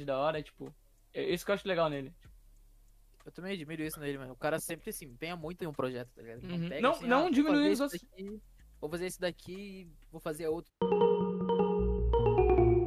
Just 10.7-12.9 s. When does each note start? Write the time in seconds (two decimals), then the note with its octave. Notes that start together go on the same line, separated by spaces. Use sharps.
10.82 F#3 A#4
10.92 G#4
11.01 F#3 A#4
11.21 F#3
11.41 F#3
11.49 A#4
11.59 F#3 G#4
11.79 A#1
11.98 A#1
12.13 A#4
12.19 A#2
12.26 G#4
12.38 B1 F#4
12.50 F#4
12.58 A#2 F4